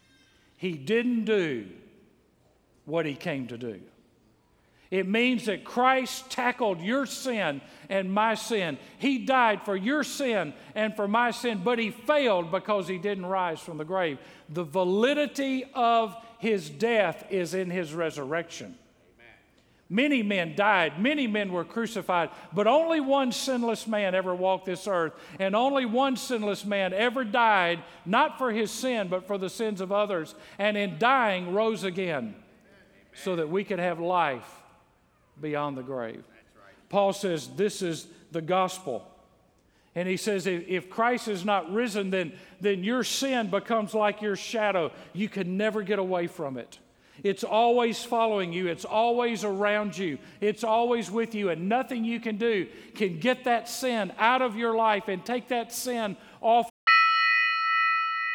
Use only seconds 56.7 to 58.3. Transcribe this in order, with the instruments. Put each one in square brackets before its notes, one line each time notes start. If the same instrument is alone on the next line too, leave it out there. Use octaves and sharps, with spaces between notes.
[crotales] E6 A#6 B6 D#7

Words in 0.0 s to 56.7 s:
He didn't do what he came to do. It means that Christ tackled your sin and my sin. He died for your sin and for my sin, but he failed because he didn't rise from the grave. The validity of his death is in his resurrection. Many men died, many men were crucified, but only one sinless man ever walked this earth, and only one sinless man ever died, not for his sin, but for the sins of others, and in dying rose again so that we could have life beyond the grave. Paul says this is the gospel. And he says, if Christ is not risen, then, then your sin becomes like your shadow. You can never get away from it. It's always following you, it's always around you, it's always with you, and nothing you can do can get that sin out of your life and take that sin off